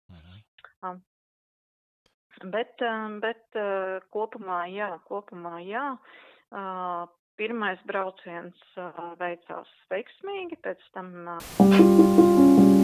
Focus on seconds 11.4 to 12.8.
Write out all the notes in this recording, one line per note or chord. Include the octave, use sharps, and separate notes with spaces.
G3
F4
F4
F4
C#4
G3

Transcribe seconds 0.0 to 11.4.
Aha. Uh, Bet, eh, bet eh, kopumā jā, kopumā jā. Eh, pirmais brauciens veicās veiksmīgi, pēc tam